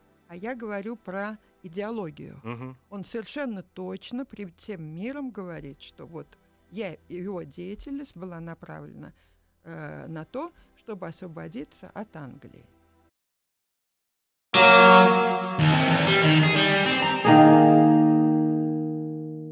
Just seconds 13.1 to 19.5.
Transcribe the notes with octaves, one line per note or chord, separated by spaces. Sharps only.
F#3 A#3
D#2
C3
E2
G3
D#3
G#4
G3
C4
A#5
D#3 A#3 G#4